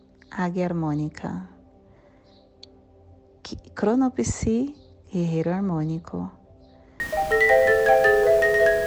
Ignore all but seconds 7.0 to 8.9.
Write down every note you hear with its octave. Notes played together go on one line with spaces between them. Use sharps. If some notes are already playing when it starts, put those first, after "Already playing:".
Already playing: A#6
D#5 G5
A4 A#6
B6
C5 E5 G5 A#6
A4 A6
C5 E5 G5 G#6
G#4 A6
B4 E5
G#4 A#6
A#6
B4 E5
G#6